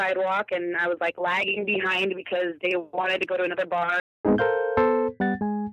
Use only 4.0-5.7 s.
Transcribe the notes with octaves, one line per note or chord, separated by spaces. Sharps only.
G#3 B3 C4 D#4 G#4
A4 A#4 C5 F5 G6
B3 A4 C5
G3 B3 F#5 A6
G#3 G#5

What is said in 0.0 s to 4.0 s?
sidewalk and I was like lagging behind because they wanted to go to another bar